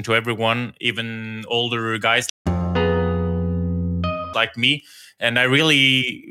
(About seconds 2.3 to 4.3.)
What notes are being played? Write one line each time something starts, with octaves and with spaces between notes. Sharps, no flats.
F2
B3 G#4 A#5
D#5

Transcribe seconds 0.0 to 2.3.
to everyone, even older guys